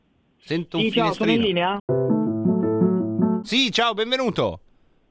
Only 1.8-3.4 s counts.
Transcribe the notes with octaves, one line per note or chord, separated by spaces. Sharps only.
C3 B4
D#3 A3
A2
F#3 A3
A2 A4
F#3 A3
A2
F#3 A3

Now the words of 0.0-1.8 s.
Sento un Sì, ciao, sono in linea?